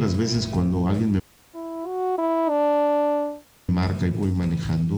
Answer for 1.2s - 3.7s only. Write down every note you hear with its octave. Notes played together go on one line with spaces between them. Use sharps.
E4
F#4
E4
D4